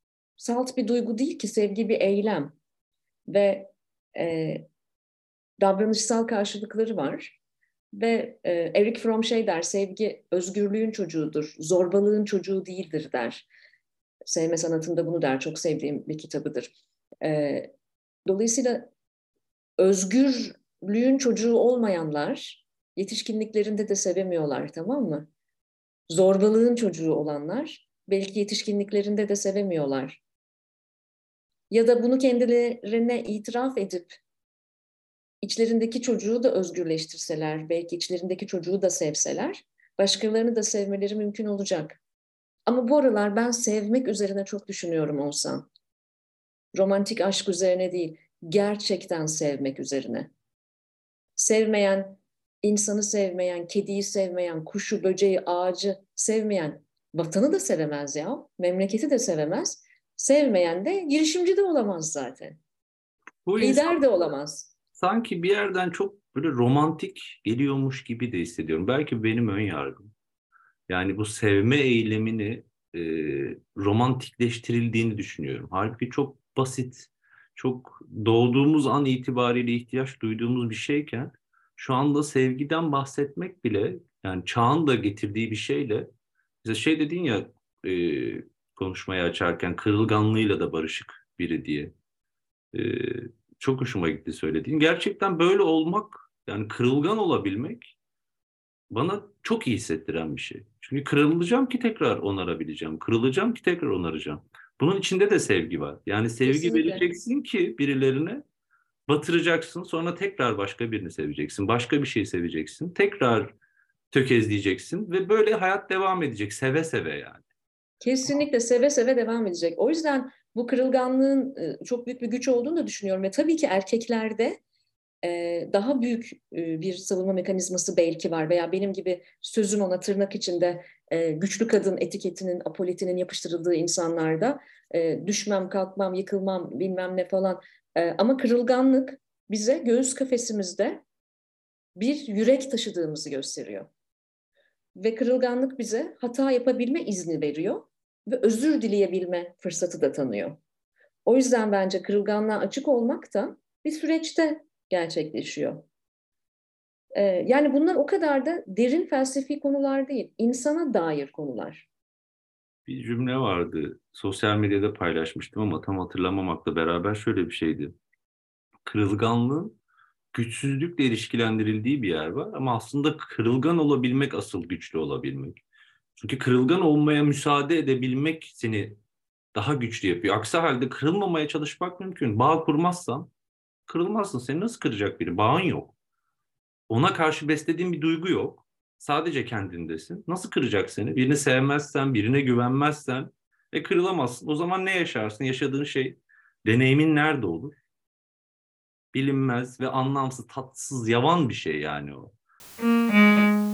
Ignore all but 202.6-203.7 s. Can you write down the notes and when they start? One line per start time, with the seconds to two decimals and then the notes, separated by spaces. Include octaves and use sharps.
202.80 A#3
203.12 G#3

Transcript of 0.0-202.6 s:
salt bir duygu değil ki, sevgi bir eylem. Ve e, davranışsal karşılıkları var. Ve e, Eric Fromm şey der, sevgi özgürlüğün çocuğudur, zorbalığın çocuğu değildir der. Sevme sanatında bunu der, çok sevdiğim bir kitabıdır. E, dolayısıyla özgürlüğün çocuğu olmayanlar yetişkinliklerinde de sevemiyorlar tamam mı? Zorbalığın çocuğu olanlar belki yetişkinliklerinde de sevemiyorlar. ya da bunu kendilerine itiraf edip içlerindeki çocuğu da özgürleştirseler, belki içlerindeki çocuğu da sevseler, başkalarını da sevmeleri mümkün olacak. Ama bu aralar ben sevmek üzerine çok düşünüyorum olsam. Romantik aşk üzerine değil, gerçekten sevmek üzerine. Sevmeyen, insanı sevmeyen, kediyi sevmeyen, kuşu, böceği, ağacı sevmeyen vatanı da sevemez ya. Memleketi de sevemez. Sevmeyen de girişimci de olamaz zaten. Bu Lider de olamaz. Sanki bir yerden çok böyle romantik geliyormuş gibi de hissediyorum. Belki benim ön yargım. Yani bu sevme eylemini e, romantikleştirildiğini düşünüyorum. Halbuki çok basit, çok doğduğumuz an itibariyle ihtiyaç duyduğumuz bir şeyken şu anda sevgiden bahsetmek bile yani çağın da getirdiği bir şeyle mesela şey dedin ya e, konuşmayı açarken kırılganlığıyla da barışık biri diye. E, çok hoşuma gitti söylediğin. Gerçekten böyle olmak yani kırılgan olabilmek bana çok iyi hissettiren bir şey. Çünkü kırılacağım ki tekrar onarabileceğim. Kırılacağım ki tekrar onaracağım. Bunun içinde de sevgi var. Yani sevgi Kesinlikle. vereceksin ki birilerine batıracaksın. Sonra tekrar başka birini seveceksin. Başka bir şey seveceksin. Tekrar tökezleyeceksin ve böyle hayat devam edecek seve seve yani. Kesinlikle seve seve devam edecek. O yüzden bu kırılganlığın e, çok büyük bir güç olduğunu da düşünüyorum ve tabii ki erkeklerde daha büyük bir savunma mekanizması belki var veya benim gibi sözüm ona tırnak içinde güçlü kadın etiketinin, apolitinin yapıştırıldığı insanlarda düşmem, kalkmam, yıkılmam bilmem ne falan ama kırılganlık bize göğüs kafesimizde bir yürek taşıdığımızı gösteriyor. Ve kırılganlık bize hata yapabilme izni veriyor ve özür dileyebilme fırsatı da tanıyor. O yüzden bence kırılganlığa açık olmak da bir süreçte gerçekleşiyor. Ee, yani bunlar o kadar da derin felsefi konular değil, insana dair konular. Bir cümle vardı, sosyal medyada paylaşmıştım ama tam hatırlamamakla beraber şöyle bir şeydi. Kırılganlığın güçsüzlükle ilişkilendirildiği bir yer var ama aslında kırılgan olabilmek asıl güçlü olabilmek. Çünkü kırılgan olmaya müsaade edebilmek seni daha güçlü yapıyor. Aksi halde kırılmamaya çalışmak mümkün. Bağ kurmazsan kırılmazsın. Seni nasıl kıracak biri? Bağın yok. Ona karşı beslediğin bir duygu yok. Sadece kendindesin. Nasıl kıracak seni? Birini sevmezsen, birine güvenmezsen ve kırılamazsın. O zaman ne yaşarsın? Yaşadığın şey deneyimin nerede olur? Bilinmez ve anlamsız, tatsız, yavan bir şey yani o.